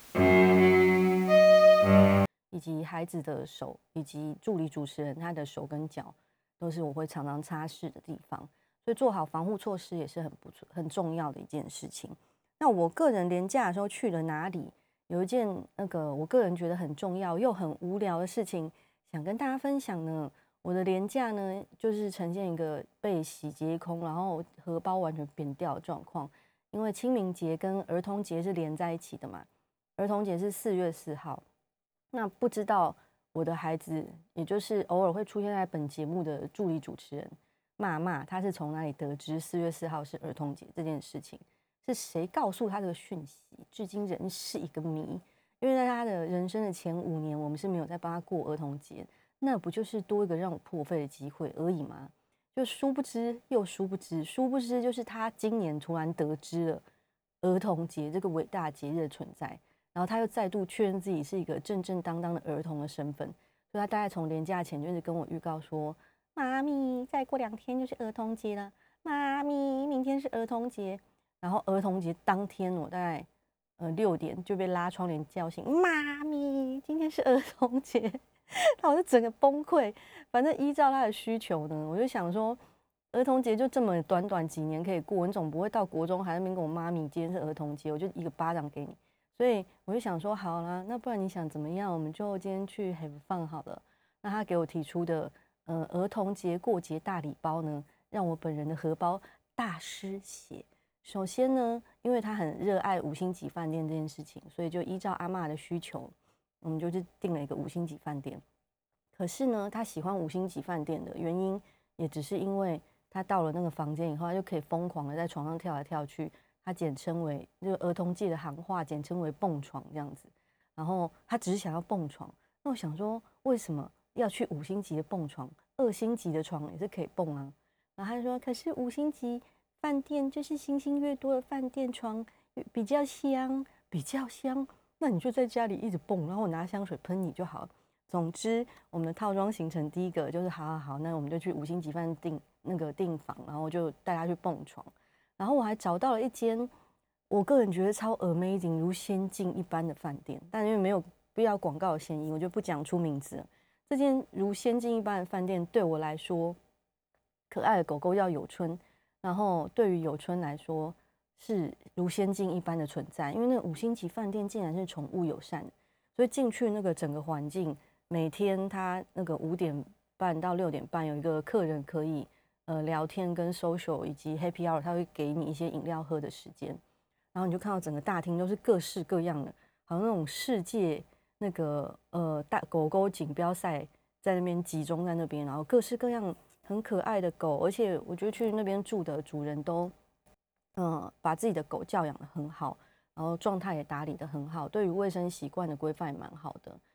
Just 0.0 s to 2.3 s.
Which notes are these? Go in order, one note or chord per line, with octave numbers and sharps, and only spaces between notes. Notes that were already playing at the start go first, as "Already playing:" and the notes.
F#2
F#3
D#5
G2